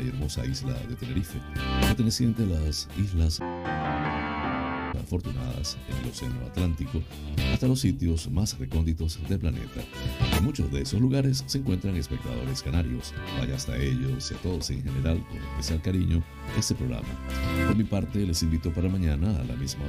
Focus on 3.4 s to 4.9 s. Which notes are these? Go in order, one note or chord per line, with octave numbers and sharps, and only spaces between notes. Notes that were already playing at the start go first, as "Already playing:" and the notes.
Already playing: F2 F3
D#2 D#3
D#3
D2 D3
D2 D3
C2 C3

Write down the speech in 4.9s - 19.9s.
Afortunadas en el Océano Atlántico, hasta los sitios más recónditos del planeta. En muchos de esos lugares se encuentran espectadores canarios. Vaya hasta ellos y a todos en general con especial cariño este programa. Por mi parte, les invito para mañana a la misma